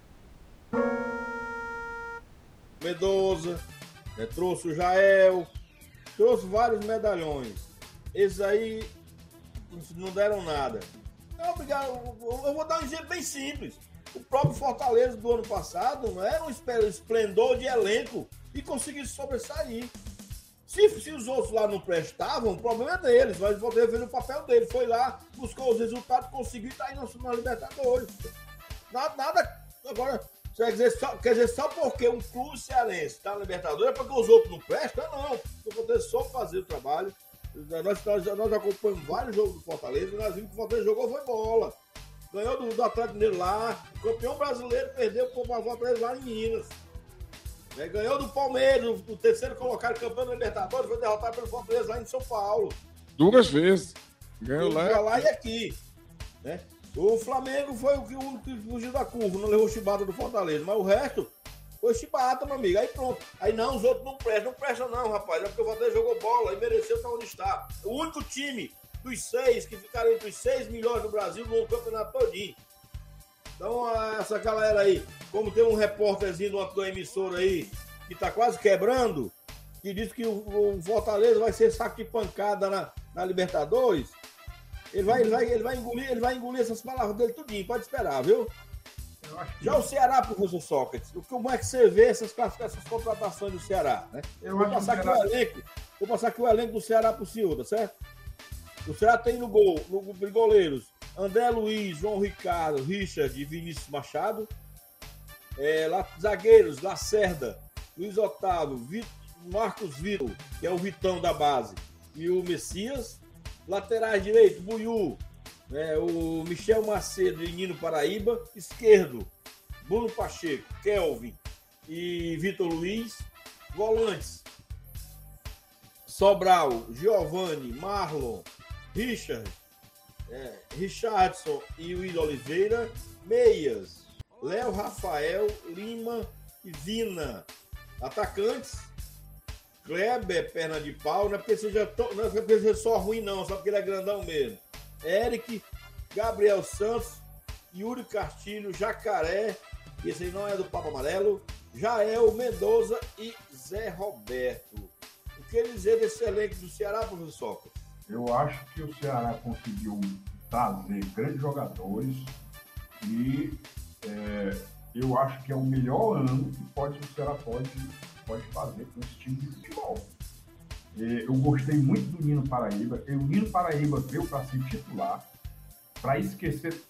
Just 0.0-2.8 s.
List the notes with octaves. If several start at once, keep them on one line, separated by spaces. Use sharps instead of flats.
A#3 B3 A#4 C#5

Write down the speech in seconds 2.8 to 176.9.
Medoza, né? Trouxe o Jael, trouxe vários medalhões. Esses aí não deram nada. Não, obrigado. Eu vou dar um exemplo bem simples. O próprio Fortaleza do ano passado não era um esplendor de elenco e conseguiu sobressair. Se, se os outros lá não prestavam, o problema é deles, mas o fez o papel dele. Foi lá, buscou os resultados, conseguiu e está aí na Libertadores. Nada, nada. Agora, Quer dizer, só, quer dizer, só porque um clube cearense está na Libertadores é porque os outros não prestam? Não. O Fortaleza só fazer o trabalho. Nós, nós, nós acompanhamos vários jogos do Fortaleza nós vimos que o Fortaleza jogou foi bola. Ganhou do, do Atlético Mineiro lá. Campeão brasileiro perdeu para o Fortaleza lá em Minas. É, ganhou do Palmeiras, o terceiro colocado campeão da Libertadores, foi derrotado pelo Fortaleza lá em São Paulo. Duas vezes. Ganhou lá. lá e aqui. Né? O Flamengo foi o que, fugiu da curva, não levou chibata do Fortaleza, mas o resto foi chibata, meu amigo. Aí pronto. Aí não, os outros não prestam. Não prestam, não, rapaz. É porque o Fortaleza jogou bola e mereceu estar onde está. O único time dos seis que ficaram entre os seis melhores do Brasil no campeonato todinho. Então, essa galera aí, como tem um repórterzinho de uma emissora aí que tá quase quebrando, que diz que o, o Fortaleza vai ser saco de pancada na, na Libertadores. Ele vai, ele vai, ele vai engolir, ele vai engolir essas palavras dele tudinho, pode esperar, viu? Já o Ceará, professor Sócrates, como é que você vê essas, essas contratações do Ceará? Né? Eu vou, passar aqui o elenco, vou passar aqui o elenco do Ceará para o senhor, tá certo? O Ceará tem no gol, no, goleiros, André Luiz, João Ricardo, Richard e Vinícius Machado. É, lá, zagueiros, Lacerda, Luiz Otávio, Vitor, Marcos Vitor, que é o Vitão da base, e o Messias. Laterais direito, Buiú, né, o Michel Macedo e Nino Paraíba. Esquerdo, Bruno Pacheco, Kelvin e Vitor Luiz. Volantes, Sobral, Giovanni, Marlon, Richard, é, Richardson e Will Oliveira. Meias, Léo Rafael, Lima e Vina. Atacantes, Kleber, perna de pau, não é porque seja, não é porque seja só ruim, não, só porque ele é grandão mesmo. Eric, Gabriel Santos, Yuri Castilho, Jacaré, esse aí não é do Papa Amarelo, Jael Mendoza e Zé Roberto. O que dizer desse elenco do Ceará, professor? Eu acho que o Ceará conseguiu trazer grandes jogadores e é, eu acho que é o melhor ano que pode, o Ceará pode, pode fazer com esse time de futebol. É, eu gostei muito do Nino Paraíba. E o Nino Paraíba veio para ser titular, para esquecer